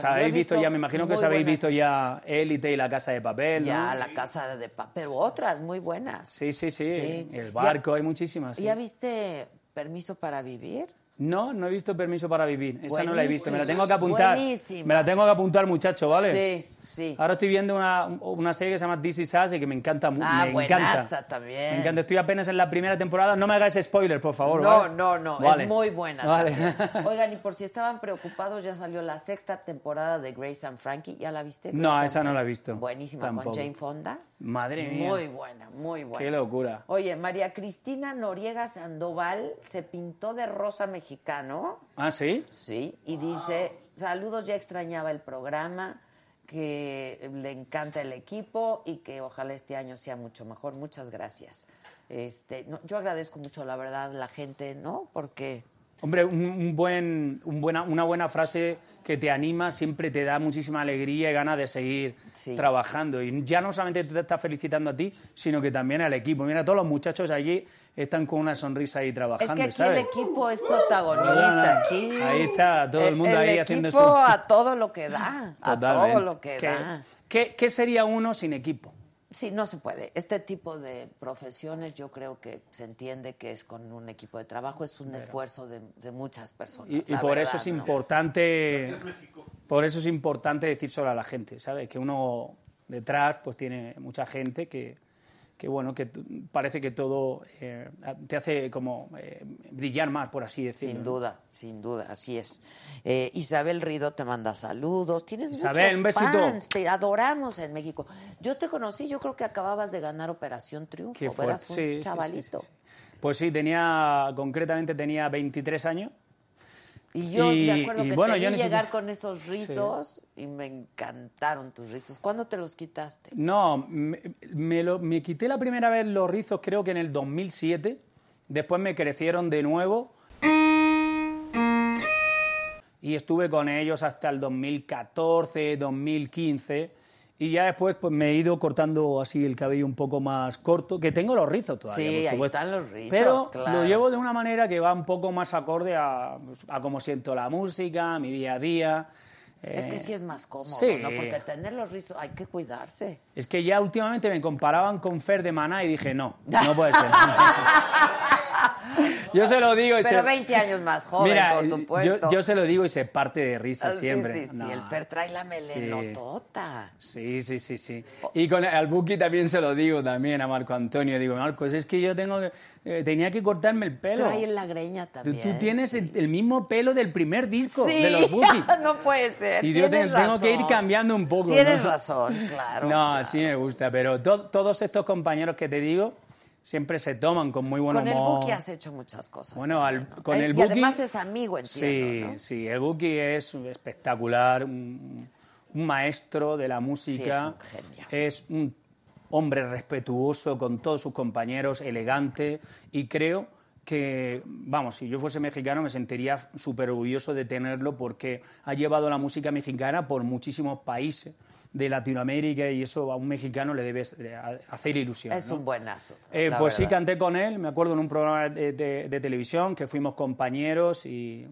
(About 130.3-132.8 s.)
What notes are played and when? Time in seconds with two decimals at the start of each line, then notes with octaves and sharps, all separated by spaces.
130.42 D#4
131.53 A#3
132.03 D#5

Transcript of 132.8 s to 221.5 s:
y estuve con ellos hasta el 2014, 2015 y ya después pues me he ido cortando así el cabello un poco más corto, que tengo los rizos todavía, Sí, por ahí supuesto. están los rizos, Pero claro. lo llevo de una manera que va un poco más acorde a, a cómo siento la música, mi día a día. Es que Eh, sí es más cómodo, sí. ¿no? Porque tener los rizos hay que cuidarse. Es que ya últimamente me comparaban con Fer de Maná y dije, no, no puede ser. yo se lo digo y Pero se... 20 años más joven, Mira, por supuesto. yo se lo digo y se parte de risa Ah, sí, siempre. Sí, sí, No. el Fer trae la melenotota. Sí, sí, sí, sí. Y con al Buki también se lo digo también a Marco Antonio. Digo, Marcos, es que yo tengo que, eh, tenía que cortarme el pelo. Trae la greña también. tú tienes el, el mismo pelo del primer disco Sí, de los Buki. no puede ser. Y yo te- tengo que ir cambiando un poco. Tienes ¿no? razón, claro. No, sí me gusta, pero to- todos estos compañeros que te digo siempre se toman con muy buen Con el humor. Buki has hecho muchas cosas. Bueno, al- con Eh, el y Buki... además es amigo, entiendo, Sí, ¿no? sí, el Buki es espectacular, un, un maestro de la música. Sí, es un genio. Es un hombre respetuoso con todos sus compañeros, elegante, y creo que, vamos, si yo fuese mexicano me sentiría súper orgulloso de tenerlo porque ha llevado la música mexicana por muchísimos países de Latinoamérica y eso a un mexicano le debe hacer ilusión. Es ¿no? un buenazo. Eh, pues sí, canté con él, me acuerdo en un programa de, de- de televisión que fuimos compañeros y,